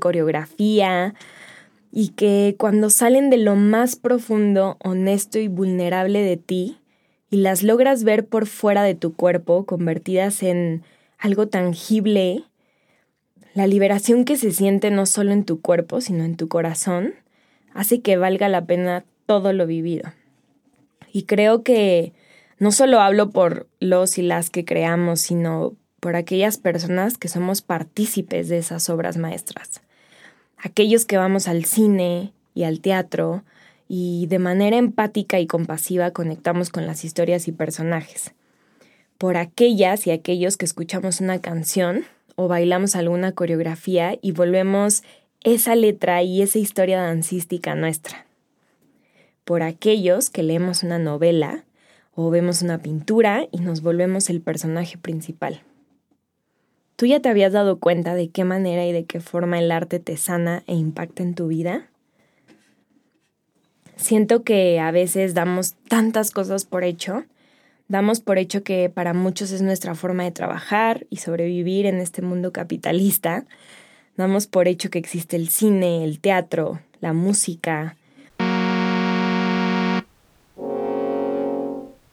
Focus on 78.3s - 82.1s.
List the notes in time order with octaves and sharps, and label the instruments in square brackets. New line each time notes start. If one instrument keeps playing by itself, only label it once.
[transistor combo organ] F#3 A#3
[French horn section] C#3 F#3 A#3 C4 C#4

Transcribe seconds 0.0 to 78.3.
coreografía, y que cuando salen de lo más profundo, honesto y vulnerable de ti, y las logras ver por fuera de tu cuerpo, convertidas en algo tangible, la liberación que se siente no solo en tu cuerpo, sino en tu corazón, hace que valga la pena todo lo vivido. Y creo que no solo hablo por los y las que creamos, sino por aquellas personas que somos partícipes de esas obras maestras. Aquellos que vamos al cine y al teatro y de manera empática y compasiva conectamos con las historias y personajes. Por aquellas y aquellos que escuchamos una canción o bailamos alguna coreografía y volvemos esa letra y esa historia dancística nuestra. Por aquellos que leemos una novela o vemos una pintura y nos volvemos el personaje principal. ¿Tú ya te habías dado cuenta de qué manera y de qué forma el arte te sana e impacta en tu vida? Siento que a veces damos tantas cosas por hecho Damos por hecho que para muchos es nuestra forma de trabajar y sobrevivir en este mundo capitalista. Damos por hecho que existe el cine, el teatro, la música.